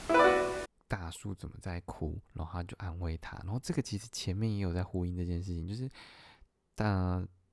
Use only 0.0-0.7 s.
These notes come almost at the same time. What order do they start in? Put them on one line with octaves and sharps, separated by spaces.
E4 B4 D5 F#4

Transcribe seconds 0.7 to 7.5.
大叔怎么在哭？然后他就安慰他。然后这个其实前面也有在呼应这件事情，就是，但